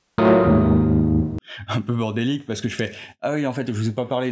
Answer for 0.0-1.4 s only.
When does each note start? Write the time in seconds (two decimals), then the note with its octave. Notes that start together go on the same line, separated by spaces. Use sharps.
0.18 A2 F#3 A3 F4 A#4 D#6
0.45 D#2 G#2